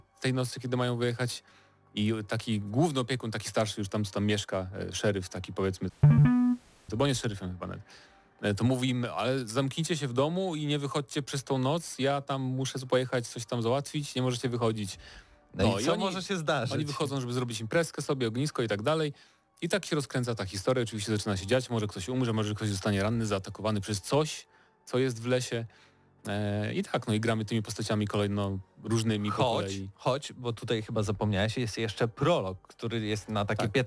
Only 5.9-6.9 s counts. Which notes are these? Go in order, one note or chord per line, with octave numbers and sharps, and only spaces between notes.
D3
A#3
D3
B3